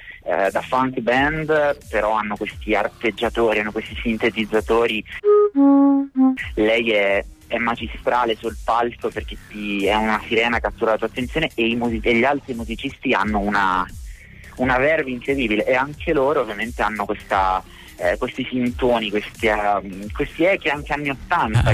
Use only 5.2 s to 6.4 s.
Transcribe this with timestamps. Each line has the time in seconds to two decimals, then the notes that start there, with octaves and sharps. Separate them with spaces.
5.24 G#4
5.55 C#4
6.16 C4